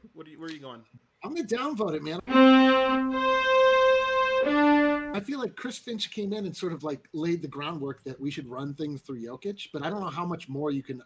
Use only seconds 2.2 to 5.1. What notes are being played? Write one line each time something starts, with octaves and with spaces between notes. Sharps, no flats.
C4
C5
D4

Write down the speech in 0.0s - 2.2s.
What do you, where are you going? I'm gonna downvote it, man.